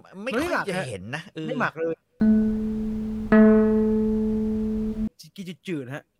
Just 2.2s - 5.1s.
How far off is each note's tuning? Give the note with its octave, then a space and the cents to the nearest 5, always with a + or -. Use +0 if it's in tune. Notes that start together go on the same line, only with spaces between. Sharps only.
A3 -25
A3 -25